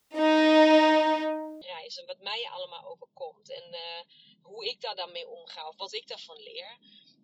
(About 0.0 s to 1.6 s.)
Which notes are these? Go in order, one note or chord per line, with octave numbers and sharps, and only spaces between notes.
D#4